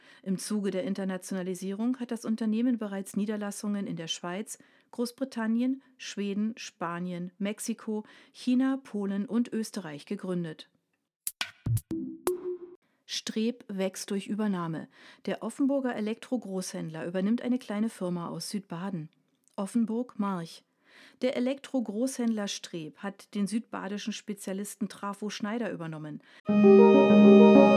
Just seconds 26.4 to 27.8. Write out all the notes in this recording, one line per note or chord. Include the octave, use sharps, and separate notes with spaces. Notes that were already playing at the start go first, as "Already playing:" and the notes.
G#3 D#5
G4
A#4
C#4
G#3
G4
A#4
C#4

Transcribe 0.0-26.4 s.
Im Zuge der Internationalisierung hat das Unternehmen bereits Niederlassungen in der Schweiz, Großbritannien, Schweden, Spanien, Mexiko, China, Polen und Österreich gegründet. Streb wächst durch Übernahme. Der Offenburger Elektro-Großhändler übernimmt eine kleine Firma aus Südbaden. Offenburg-March. Der Elektro-Großhändler Streb hat den südbadischen Spezialisten Trafo Schneider übernommen.